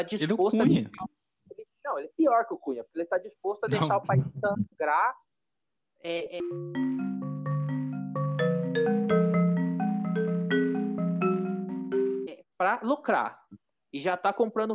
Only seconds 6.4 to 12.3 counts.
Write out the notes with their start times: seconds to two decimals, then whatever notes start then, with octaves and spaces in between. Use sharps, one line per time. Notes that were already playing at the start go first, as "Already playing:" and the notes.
Already playing: F4
6.51 D3
6.75 C4
6.99 G3
7.22 D3
7.46 D3
7.69 C4
7.93 G3
8.16 D3
8.39 F3 B4
8.63 C4
8.75 A#4
8.86 G#3
9.09 F3 A4
9.34 F3
9.57 C4
9.80 G#3
10.04 F3
10.16 A4
10.27 F3
10.51 C4 G#4
10.75 G#3
10.98 F3
11.21 G3 F#4
11.45 G3
11.69 C4
11.92 C4 G4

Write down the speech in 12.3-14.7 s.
é, para lucrar e já está comprando